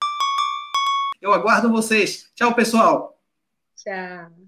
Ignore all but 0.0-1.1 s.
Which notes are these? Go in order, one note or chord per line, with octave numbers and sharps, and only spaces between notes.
D6
C#6
D6
C#6
C#6